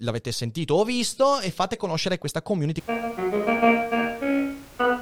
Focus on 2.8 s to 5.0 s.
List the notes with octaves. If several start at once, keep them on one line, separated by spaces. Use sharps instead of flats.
A#3
A#3
F#3
G#3
A#3
A#3
A#3
C#4
B3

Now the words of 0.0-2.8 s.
l'avete sentito o visto e fate conoscere questa community,